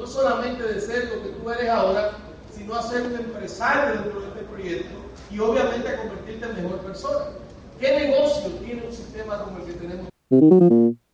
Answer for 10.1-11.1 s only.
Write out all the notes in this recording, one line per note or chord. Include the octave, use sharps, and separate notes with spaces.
C3
D#3
F#3
F3
A#2